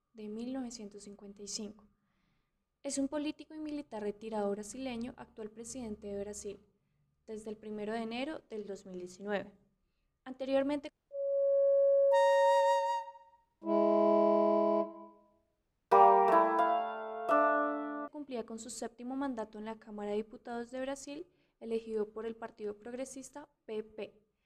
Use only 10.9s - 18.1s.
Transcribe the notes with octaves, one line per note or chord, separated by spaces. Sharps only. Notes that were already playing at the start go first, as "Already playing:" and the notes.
C#5
A#5
G#3 E4
G3 A#3 A#4
A3 E4
F5
D4 E5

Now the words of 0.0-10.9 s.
de 1955. Es un político y militar retirado brasileño, actual presidente de Brasil desde el 1 de enero del 2019. Anteriormente